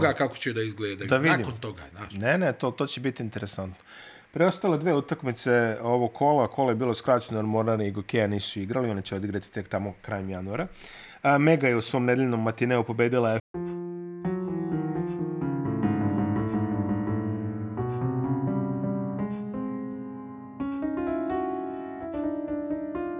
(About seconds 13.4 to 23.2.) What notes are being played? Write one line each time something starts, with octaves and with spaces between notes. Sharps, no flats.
F3
F#3
E3
D#3
F3
D#3
C#3
A2
G#2
G2
G#2
A2
G#2
G2
G#2
A2
B2
C3
C#3
G3
G3
G#3
C4
C#4
D#4
F4
E4
F#4
E4
D4
D#4
D4
D#4
F4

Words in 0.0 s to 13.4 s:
toga kako će da izgledaju. Da vidimo. nakon toga, znaš. Ne, ne, to, to će biti interesantno. Preostale dve utakmice ovo kola, kola je bilo skraćeno, jer Morana i Gokeja nisu igrali, oni će odigrati tek tamo krajem januara. A, Mega je u svom nedeljnom matineu pobedila